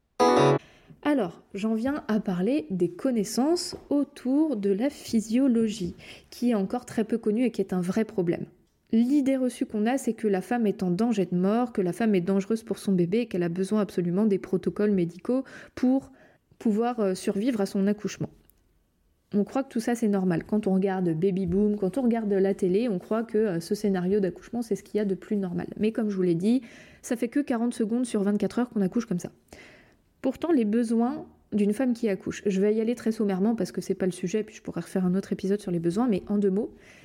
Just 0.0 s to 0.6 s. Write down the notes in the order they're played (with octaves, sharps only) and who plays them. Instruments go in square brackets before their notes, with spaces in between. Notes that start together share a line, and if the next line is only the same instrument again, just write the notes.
[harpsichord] B3 [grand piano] E4 G#4
[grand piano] D4 F#4
[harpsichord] C#3 [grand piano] C#4 E4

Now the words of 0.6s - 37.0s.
Alors, j'en viens à parler des connaissances autour de la physiologie, qui est encore très peu connue et qui est un vrai problème. L'idée reçue qu'on a, c'est que la femme est en danger de mort, que la femme est dangereuse pour son bébé et qu'elle a besoin absolument des protocoles médicaux pour pouvoir euh, survivre à son accouchement. On croit que tout ça c'est normal. Quand on regarde Baby Boom, quand on regarde la télé, on croit que euh, ce scénario d'accouchement c'est ce qu'il y a de plus normal. Mais comme je vous l'ai dit, ça fait que 40 secondes sur 24 heures qu'on accouche comme ça. Pourtant, les besoins d'une femme qui accouche, je vais y aller très sommairement parce que c'est pas le sujet, puis je pourrais refaire un autre épisode sur les besoins, mais en deux mots,